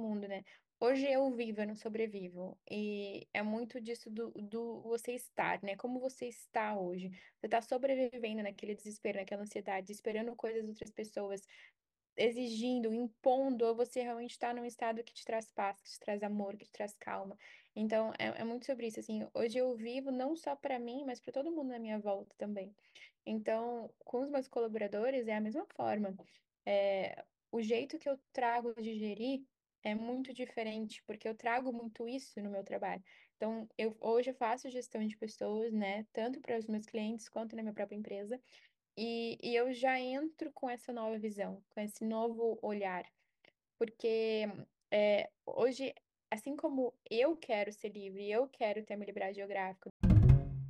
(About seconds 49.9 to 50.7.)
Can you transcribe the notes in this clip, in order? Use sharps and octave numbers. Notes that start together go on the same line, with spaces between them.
F3
G#2
A#2
B2
C#3